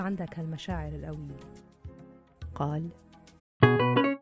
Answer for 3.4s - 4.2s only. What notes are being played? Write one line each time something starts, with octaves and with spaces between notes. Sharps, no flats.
B2 G#4
B2 B4
C#4 B4
C#5